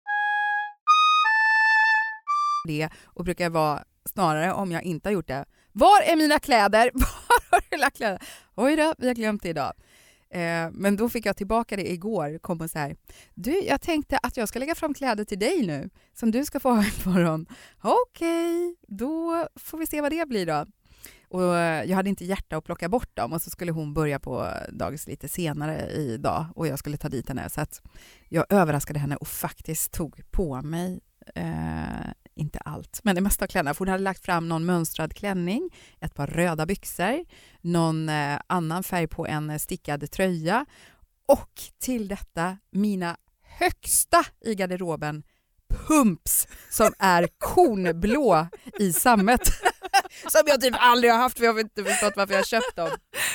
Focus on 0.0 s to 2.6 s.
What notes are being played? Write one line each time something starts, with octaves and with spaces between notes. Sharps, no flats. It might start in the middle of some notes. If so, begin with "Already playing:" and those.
G#5
D#6
A5
D6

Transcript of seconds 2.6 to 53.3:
det och brukar vara snarare om jag inte har gjort det. Var är mina kläder? Var har du lagt kläder? Oj då, vi har glömt det idag. Eh, men då fick jag tillbaka det igår, kom och så här, du jag tänkte att jag ska lägga fram kläder till dig nu som du ska få ha imorgon. Okej, okay, då får vi se vad det blir då. Och eh, jag hade inte hjärta att plocka bort dem och så skulle hon börja på dagis lite senare idag och jag skulle ta dit henne så att jag överraskade henne och faktiskt tog på mig eh, inte allt, men det mesta av kläderna. För hon hade lagt fram någon mönstrad klänning, ett par röda byxor, någon eh, annan färg på en stickad tröja och till detta mina högsta i garderoben pumps som är kornblå i sammet. som jag typ aldrig har haft för jag har inte förstått varför jag köpt dem.